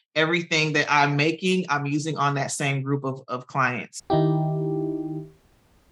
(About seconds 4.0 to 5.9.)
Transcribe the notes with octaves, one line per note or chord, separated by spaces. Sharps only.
D#3 D#4 E4 G4